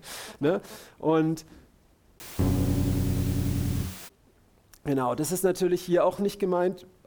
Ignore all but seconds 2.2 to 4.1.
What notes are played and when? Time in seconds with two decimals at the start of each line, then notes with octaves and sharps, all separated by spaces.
2.39 E1 F#2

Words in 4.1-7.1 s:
genau, das ist natürlich hier auch nicht gemeint,